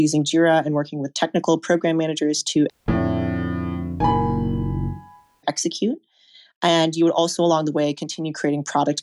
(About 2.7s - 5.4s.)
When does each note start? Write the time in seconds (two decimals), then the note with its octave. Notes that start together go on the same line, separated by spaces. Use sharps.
2.88 F2 A2 D3
4.00 F#1 A#2 D#3 G#5 B5